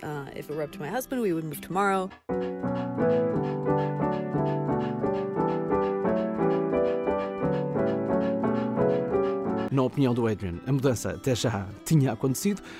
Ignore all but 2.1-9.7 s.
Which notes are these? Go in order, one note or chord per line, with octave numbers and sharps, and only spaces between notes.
F#3 C#4 F#4 B4
B2 F#3 C#4
A2 E3 B3 E4 B4
D3 G3 B3
D3 G3 D4 G4 B4
F#3 A3 D4 F#4
D3 G3 B3 E4
B2 A3 D4 F#4
G3 D4 G4 C#5
E3 G3 B3 D4 A4
G3 D4 G4 B4
F#3 A3 E4 A4 C#5
E3 G3 C#4 G4 B4
G3 B3 E4 B4 D5
G3 D4 G4 B4 D5
D3 F#3 B3
A2 G3 C#4 E4 B4
A2 F#3 A3 C#4 F#4
B2 A3 C#4 G4
C#3 F#3 B3 E4 B4
G3 C#4 G4
A2 F#3 C#4 F#4 A4